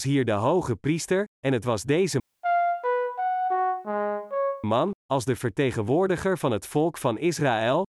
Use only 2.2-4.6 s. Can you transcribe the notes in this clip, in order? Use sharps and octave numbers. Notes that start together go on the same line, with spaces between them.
F5
B4
F#5
F#4
G#3
C#5